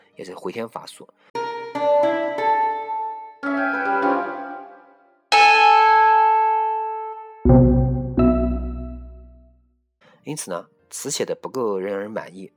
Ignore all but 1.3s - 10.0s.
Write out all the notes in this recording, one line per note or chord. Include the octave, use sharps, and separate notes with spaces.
A#4
D4
E4
A4
C#4 E5
G5 G#5
B4 G5
G3
F3 C#4 D4 G4
A4 G#5
B1 C3
B1 E5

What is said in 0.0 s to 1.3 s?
也是回天乏术。